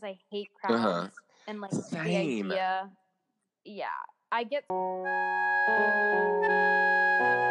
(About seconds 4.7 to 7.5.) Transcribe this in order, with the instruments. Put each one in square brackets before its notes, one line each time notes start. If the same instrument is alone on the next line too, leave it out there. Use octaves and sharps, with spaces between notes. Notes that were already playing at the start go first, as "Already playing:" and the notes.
Already playing: [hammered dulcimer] F#3
[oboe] G#5
[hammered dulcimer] A3
G#3
F#3
[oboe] A5
[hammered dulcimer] F#3 [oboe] G#5
[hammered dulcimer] B2 B3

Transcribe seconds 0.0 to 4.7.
I hate crowds Uh-huh. and like Same. the idea. Yeah, I get